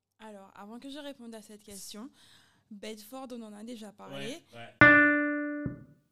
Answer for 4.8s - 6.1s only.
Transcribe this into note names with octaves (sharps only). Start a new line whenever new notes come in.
D4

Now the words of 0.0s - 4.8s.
Alors, avant que je réponde à cette question, Bedford, on en a déjà parlé. Ouais, ouais.